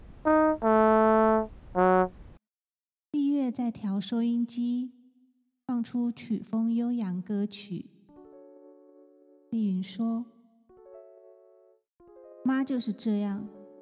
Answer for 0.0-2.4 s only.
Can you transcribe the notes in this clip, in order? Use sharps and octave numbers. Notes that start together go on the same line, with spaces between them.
D#4
A3
F#3